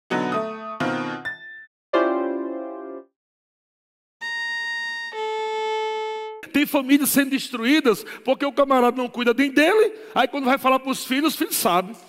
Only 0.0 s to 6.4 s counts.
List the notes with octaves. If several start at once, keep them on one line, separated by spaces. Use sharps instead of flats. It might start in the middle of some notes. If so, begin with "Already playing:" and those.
B2 D3 F#3 B3 D#4
A3 D#6
B2 D#3 C4 F4
A6
C#4 E4 F4 G4 C5 D5
A#5
A4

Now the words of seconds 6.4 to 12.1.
Tem famílias sendo destruídas porque o camarada não cuida nem dele. Aí, quando vai falar para os filhos, os filhos sabem.